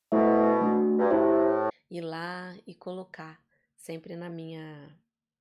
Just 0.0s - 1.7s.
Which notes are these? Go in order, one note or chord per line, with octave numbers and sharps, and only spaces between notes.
B2 A3 E4 A4 C5 E5
A3 D4 F#4
G2
A2 E4 G4 C5 E5